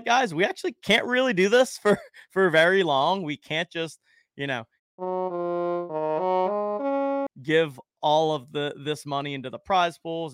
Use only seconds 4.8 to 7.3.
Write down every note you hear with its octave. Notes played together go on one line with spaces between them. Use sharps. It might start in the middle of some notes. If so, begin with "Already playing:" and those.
F#3
F3
D#3
F#3
G#3
C#4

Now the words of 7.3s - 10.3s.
give all of the this money into the prize pools.